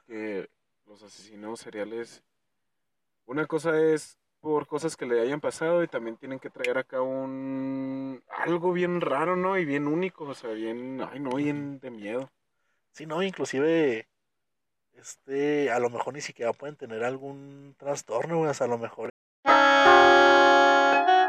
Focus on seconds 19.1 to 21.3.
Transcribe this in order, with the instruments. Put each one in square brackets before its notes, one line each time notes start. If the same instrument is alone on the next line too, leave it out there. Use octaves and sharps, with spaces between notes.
[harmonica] C#4 [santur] D#4 E5 A5
[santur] F4 G4
G#5
[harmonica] F#4